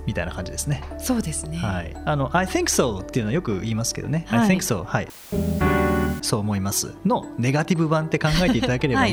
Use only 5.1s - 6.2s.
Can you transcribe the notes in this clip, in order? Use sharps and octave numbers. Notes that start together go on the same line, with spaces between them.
E2 G3 G#3
D#2 C#3 F#3 G3 D4 F#4